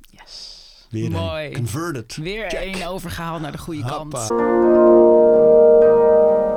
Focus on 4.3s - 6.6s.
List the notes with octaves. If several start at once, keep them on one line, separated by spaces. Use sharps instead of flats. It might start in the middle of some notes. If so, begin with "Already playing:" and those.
Already playing: A#3 C4 F4
A#2 F3 D4
D#4
F4
G#2 D#3 G3
G#2 D#3 G3
G#2 D#3 G3 D#4
G#2 D#3 G3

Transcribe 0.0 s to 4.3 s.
Yes. Weer Mooi. een converted. Weer Check. één overgehaald naar de goede kant.